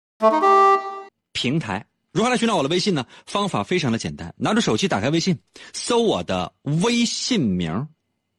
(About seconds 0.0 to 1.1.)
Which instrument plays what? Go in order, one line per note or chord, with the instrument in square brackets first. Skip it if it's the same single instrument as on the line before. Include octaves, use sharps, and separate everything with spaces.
[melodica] A3
D#4
G4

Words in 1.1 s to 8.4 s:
平台。如何来寻找我的微信呢？方法非常的简单，拿着手机打开微信，搜我的微信名，